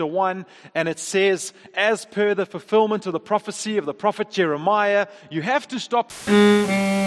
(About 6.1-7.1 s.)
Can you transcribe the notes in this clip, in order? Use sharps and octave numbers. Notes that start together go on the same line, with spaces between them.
G#3
G3